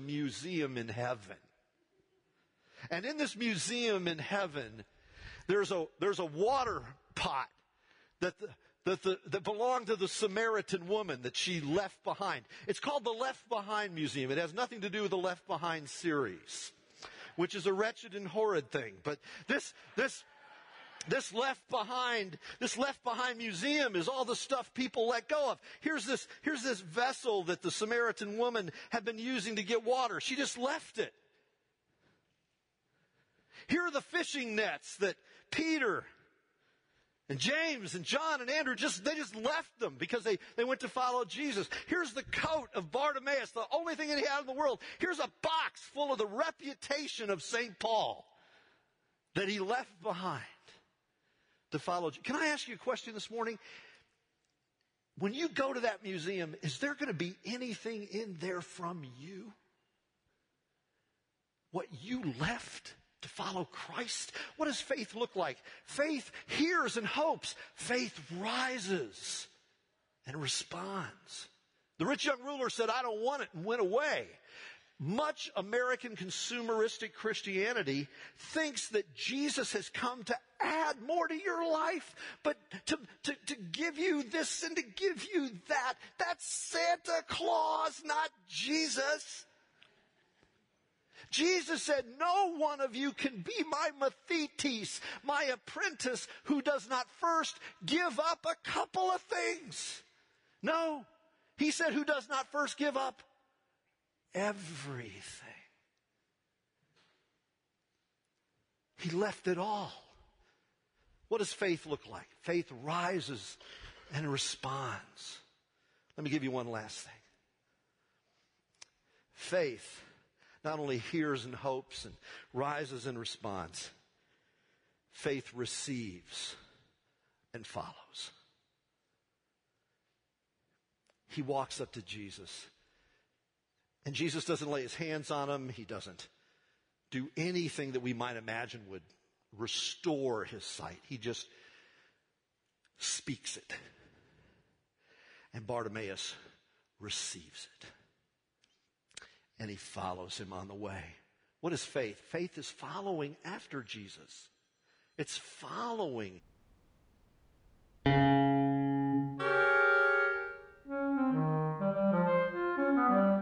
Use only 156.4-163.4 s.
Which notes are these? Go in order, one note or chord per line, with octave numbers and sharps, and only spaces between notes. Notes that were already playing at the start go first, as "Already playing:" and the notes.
C#3
G4 G#4 A#4 C#5
C#4
C4
D#3
G3
G3
F3
C5
F4
C#4
B3
G3